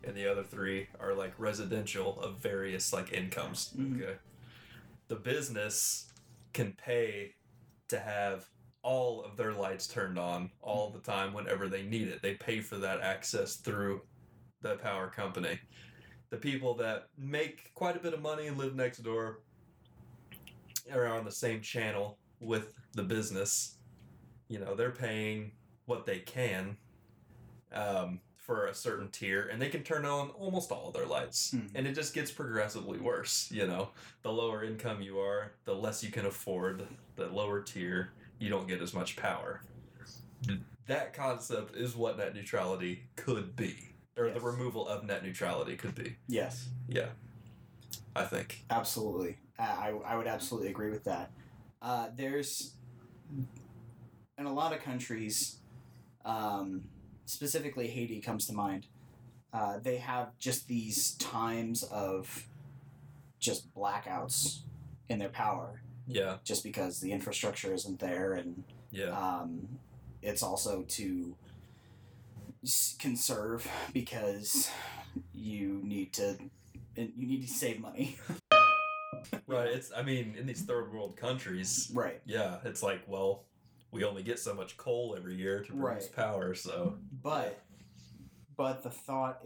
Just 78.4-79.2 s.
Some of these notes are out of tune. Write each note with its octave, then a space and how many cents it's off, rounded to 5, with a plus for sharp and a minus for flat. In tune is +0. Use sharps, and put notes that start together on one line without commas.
D#5 +0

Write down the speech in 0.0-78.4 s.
and the other three are like residential of various like incomes. Mhm. okay. The business can pay to have all of their lights turned on all the time whenever they need it. They pay for that access through the power company. The people that make quite a bit of money and live next door are on the same channel with the business. You know they're paying what they can um, for a certain tier and they can turn on almost all of their lights Hmm. and it just gets progressively worse you know the lower income you are the less you can afford the lower tier you don't get as much power that concept is what net neutrality could be or the removal of net neutrality could be Yes. yeah i think Absolutely. I, I I would absolutely agree with that. Uh, there's, in a lot of countries, um, specifically Haiti comes to mind, uh, they have just these times of just blackouts in their power. Yeah. Just because the infrastructure isn't there and yeah. um, it's also to conserve because you need to you need to save money.